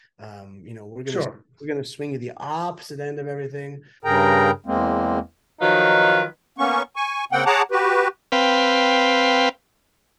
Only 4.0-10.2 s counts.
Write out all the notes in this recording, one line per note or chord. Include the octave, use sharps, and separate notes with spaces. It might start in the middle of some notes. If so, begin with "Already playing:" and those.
G2 C#3 G#4 A#4 G5 A#5
E2 G#3 A#3 C4
D#3 F3 F#3 D#4 F4 B4
A#3 B3 C#4 C#6
G#5 C#6
C#3 A#3 C4 F#5 G5
G#4 C#5 F#5 A5 A#5 D6
F#4 G4 B4
C4 B4 F5 G5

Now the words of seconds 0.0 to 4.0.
Um, you know, we're going to, sure. we're going to swing to the opposite end of everything